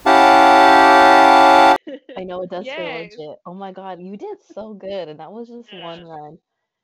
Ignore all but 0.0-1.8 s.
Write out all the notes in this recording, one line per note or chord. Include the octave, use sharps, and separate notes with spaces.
C#4 E4 G4 F5 F#5 A5